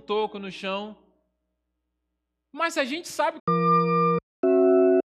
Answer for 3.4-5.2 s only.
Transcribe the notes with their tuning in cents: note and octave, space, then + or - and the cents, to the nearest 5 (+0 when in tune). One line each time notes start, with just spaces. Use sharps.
F3 -35 A#4 +25 D6 +30
C#4 -45 F#4 +0 E5 +0